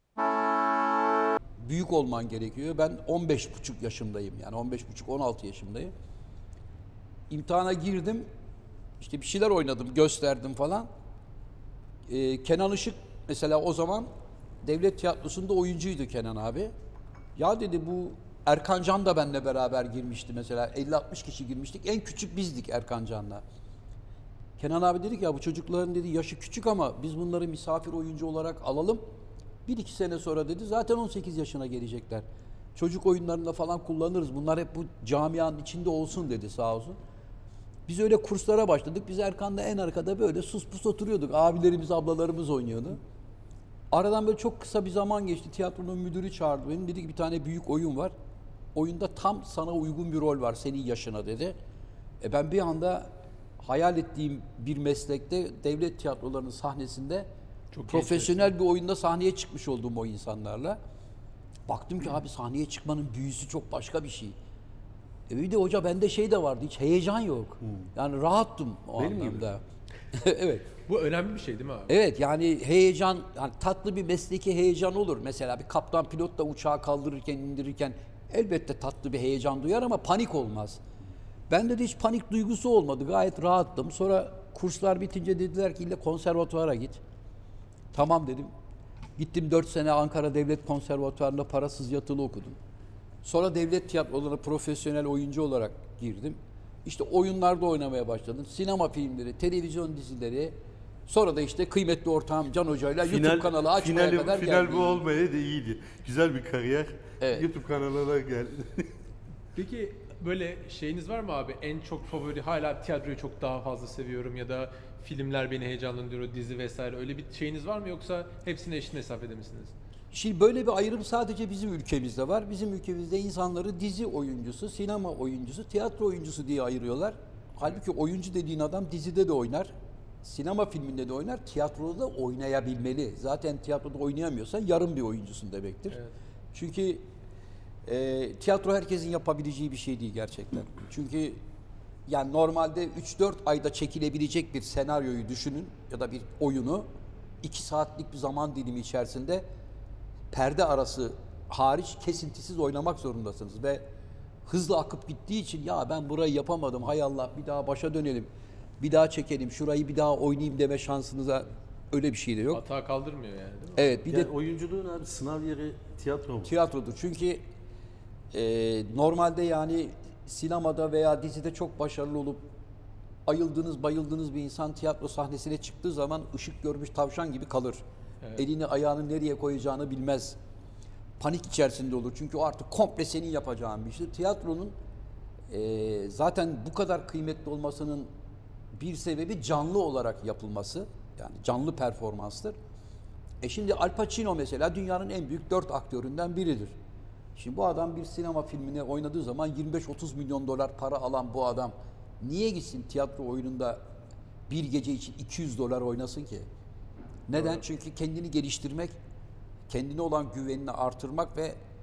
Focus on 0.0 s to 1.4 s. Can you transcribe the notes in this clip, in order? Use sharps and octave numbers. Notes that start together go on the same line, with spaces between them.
A3 C#4 E4 A4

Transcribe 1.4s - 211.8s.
büyük olman gerekiyor. Ben 15,5 yaşındayım yani 15,5-16 yaşındayım. İmtihana girdim. İşte bir şeyler oynadım, gösterdim falan. Ee, Kenan Işık mesela o zaman devlet tiyatrosunda oyuncuydu Kenan abi. Ya dedi bu Erkan Can da benimle beraber girmişti mesela 50-60 kişi girmiştik. En küçük bizdik Erkan Can'la. Kenan abi dedi ki ya bu çocukların dedi yaşı küçük ama biz bunları misafir oyuncu olarak alalım. Bir iki sene sonra dedi zaten 18 yaşına gelecekler. Çocuk oyunlarında falan kullanırız. Bunlar hep bu camianın içinde olsun dedi sağ olsun. Biz öyle kurslara başladık. Biz Erkan'la en arkada böyle sus pus oturuyorduk. Abilerimiz, ablalarımız oynuyordu. Aradan böyle çok kısa bir zaman geçti. Tiyatronun müdürü çağırdı beni. Dedi ki bir tane büyük oyun var. Oyunda tam sana uygun bir rol var senin yaşına dedi. E ben bir anda hayal ettiğim bir meslekte devlet tiyatrolarının sahnesinde Çok profesyonel bir oyunda sahneye çıkmış oldum o insanlarla. Baktım ki abi sahneye çıkmanın büyüsü çok başka bir şey. E bir de hoca bende şey de vardı hiç heyecan yok. Yani rahattım o Benim anlamda. evet. Bu önemli bir şey değil mi abi? Evet yani heyecan, yani tatlı bir mesleki heyecan olur. Mesela bir kaptan pilot da uçağı kaldırırken, indirirken elbette tatlı bir heyecan duyar ama panik olmaz. Bende de hiç panik duygusu olmadı. Gayet rahattım. Sonra kurslar bitince dediler ki ille konservatuvara git. Tamam dedim. Gittim 4 sene Ankara Devlet Konservatuvarı'nda parasız yatılı okudum. Sonra devlet tiyatrolarına profesyonel oyuncu olarak girdim. İşte oyunlarda oynamaya başladım. Sinema filmleri, televizyon dizileri. Sonra da işte kıymetli ortağım Can Hoca'yla YouTube kanalı açmaya finali, kadar final geldim. bu olmaya da iyiydi. Güzel bir kariyer. Evet. YouTube kanalına geldi. Peki böyle şeyiniz var mı abi? En çok favori hala tiyatroyu çok daha fazla seviyorum ya da filmler beni heyecanlandırıyor, dizi vesaire öyle bir şeyiniz var mı yoksa hepsine eşit mesafede misiniz? Şimdi böyle bir ayrım sadece bizim ülkemizde var. Bizim ülkemizde insanları dizi oyuncusu, sinema oyuncusu, tiyatro oyuncusu diye ayırıyorlar. Halbuki oyuncu dediğin adam dizide de oynar, sinema filminde de oynar, tiyatroda da oynayabilmeli. Zaten tiyatroda oynayamıyorsan yarım bir oyuncusun demektir. Çünkü e, tiyatro herkesin yapabileceği bir şey değil gerçekten. Çünkü yani normalde 3-4 ayda çekilebilecek bir senaryoyu düşünün ya da bir oyunu 2 saatlik bir zaman dilimi içerisinde perde arası hariç kesintisiz oynamak zorundasınız ve hızlı akıp gittiği için ya ben burayı yapamadım hay Allah bir daha başa dönelim bir daha çekelim şurayı bir daha oynayayım deme şansınıza öyle bir şey de yok. Hata kaldırmıyor yani değil mi? Evet bir yani de oyunculuğun abi sınav yeri tiyatro mu? tiyatrodur çünkü e, normalde yani sinemada veya dizide çok başarılı olup ayıldığınız bayıldığınız bir insan tiyatro sahnesine çıktığı zaman ışık görmüş tavşan gibi kalır. Elini ayağını nereye koyacağını bilmez. Panik içerisinde olur. Çünkü o artık komple senin yapacağın bir şey. Tiyatronun e, zaten bu kadar kıymetli olmasının bir sebebi canlı olarak yapılması. Yani canlı performanstır. E şimdi Al Pacino mesela dünyanın en büyük dört aktöründen biridir. Şimdi bu adam bir sinema filmine oynadığı zaman 25-30 milyon dolar para alan bu adam niye gitsin tiyatro oyununda bir gece için 200 dolar oynasın ki? Neden? Çünkü kendini geliştirmek, kendine olan güvenini artırmak ve